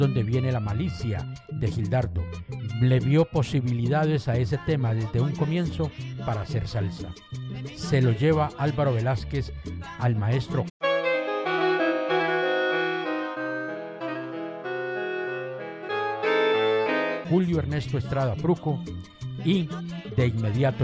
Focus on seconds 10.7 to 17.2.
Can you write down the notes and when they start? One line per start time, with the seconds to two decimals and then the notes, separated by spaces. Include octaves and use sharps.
10.81 E3 C#5
11.03 C5
11.13 C4 D#4
11.24 G#4
11.45 E3 F#4
11.57 E4
11.61 F#4
11.77 C4 D#4 E4
12.09 E3 F#4
12.18 E4
12.27 F#4
12.40 C4 D#4
12.72 E3
13.03 C4 D#4
13.35 C3 D#4
13.67 E3 G#3
13.99 C3 E4
14.06 D#4
14.13 E4
14.31 E3 G#3
14.62 C3 F#4
14.95 E3 G#3
15.26 C3
15.58 E3 G#3
15.81 F#4
15.89 A2 G#4
16.21 E3 G#3 C4 D#4 A4
16.53 A2
16.85 E3 G#3 C4 D#4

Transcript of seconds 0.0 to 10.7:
donde viene la malicia de Gildardo. Le vio posibilidades a ese tema desde un comienzo para hacer salsa. Se lo lleva Álvaro Velázquez al maestro